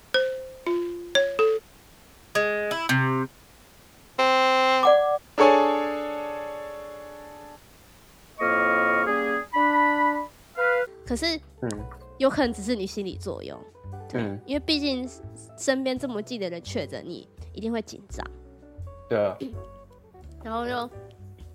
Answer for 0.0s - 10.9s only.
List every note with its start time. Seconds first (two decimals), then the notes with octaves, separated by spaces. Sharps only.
0.14 C5
0.67 F4
1.15 C#5
1.39 A4
2.35 G#3
2.71 E4
2.89 C3
4.19 C4
4.83 D5 F#5 D6
5.38 D4 G#4 A4 C#5 G#5
8.40 F2 A2 A#3 D#5 C#6 F6
9.06 G3 A#3 C#4 G#4
9.54 D4 B5
10.57 B4 F5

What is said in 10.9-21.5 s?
可是，嗯，有可能只是你心理作用，对，嗯、因为毕竟身边这么近的人确诊，你一定会紧张。对啊。然后就，